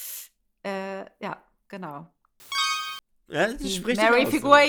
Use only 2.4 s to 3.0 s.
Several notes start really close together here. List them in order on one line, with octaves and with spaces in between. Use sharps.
C#6 G6 D#6